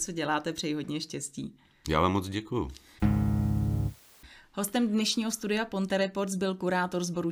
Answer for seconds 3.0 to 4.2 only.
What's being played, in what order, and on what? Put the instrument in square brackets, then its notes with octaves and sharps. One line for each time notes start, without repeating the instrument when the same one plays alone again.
[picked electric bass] G#1 C#2 G#2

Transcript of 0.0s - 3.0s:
co děláte, přeji hodně štěstí. Já vám moc děkuji.